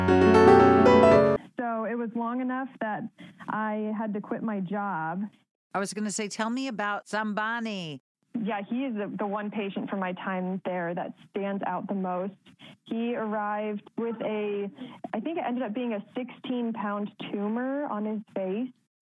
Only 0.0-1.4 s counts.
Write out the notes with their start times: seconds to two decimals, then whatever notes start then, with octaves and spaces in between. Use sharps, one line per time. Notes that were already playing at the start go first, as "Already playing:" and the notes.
Already playing: F#2
0.08 C#4 F#4
0.21 F#4
0.26 A3
0.34 A4
0.43 B2 G4
0.60 C#4 A4
0.77 A3
0.86 B4
0.94 A3
1.03 E5
1.11 C#3 D5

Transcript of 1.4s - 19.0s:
So it was long enough that I had to quit my job. I was going to say, tell me about Zambani. Yeah, he is the, the one patient from my time there that stands out the most. He arrived with a, I think it ended up being a 16 pound tumor on his face.